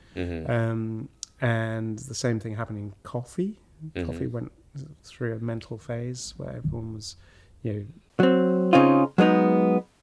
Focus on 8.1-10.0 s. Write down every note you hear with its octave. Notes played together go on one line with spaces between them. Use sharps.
F#3 C4
C#3 C4 C#4 D#4 F4
F#3 G#3 B3 D#4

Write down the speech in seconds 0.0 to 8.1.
Mm-hmm. Um, and the same thing happened in coffee. Mhm. Coffee went through a mental phase where everyone was, you know,